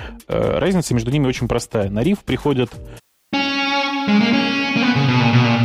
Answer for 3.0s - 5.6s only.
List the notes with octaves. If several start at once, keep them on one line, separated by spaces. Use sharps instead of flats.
C#4
G#3
A#3
C#4
A#3
B3
C#3
B2
A#2
B2
A#2